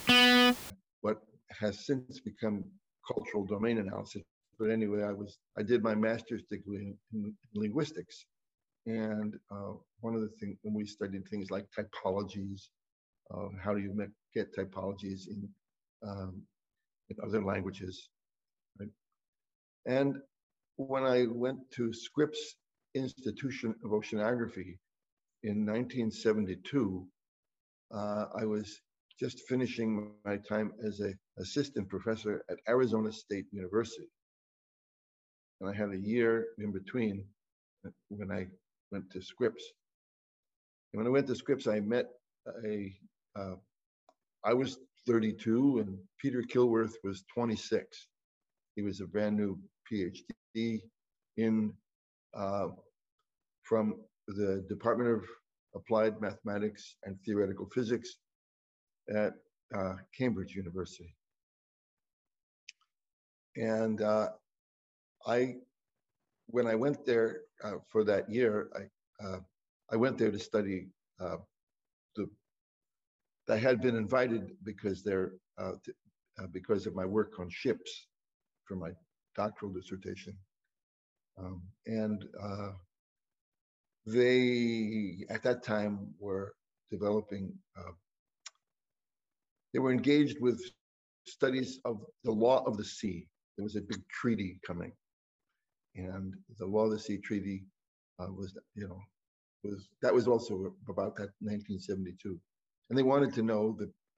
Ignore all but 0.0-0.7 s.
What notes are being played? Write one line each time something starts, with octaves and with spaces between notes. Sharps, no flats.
B3